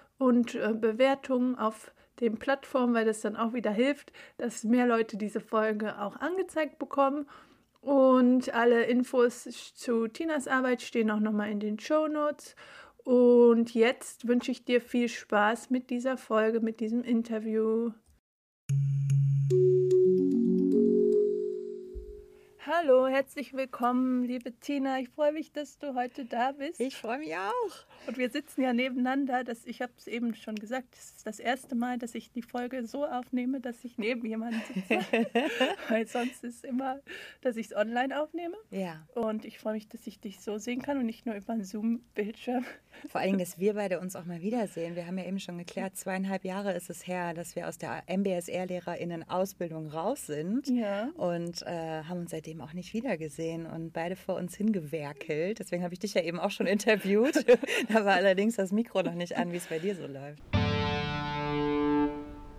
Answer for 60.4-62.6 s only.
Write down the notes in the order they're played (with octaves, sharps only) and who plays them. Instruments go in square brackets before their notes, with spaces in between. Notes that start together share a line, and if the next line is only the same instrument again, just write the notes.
[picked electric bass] F2 G#2 B3 [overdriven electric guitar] D4 A4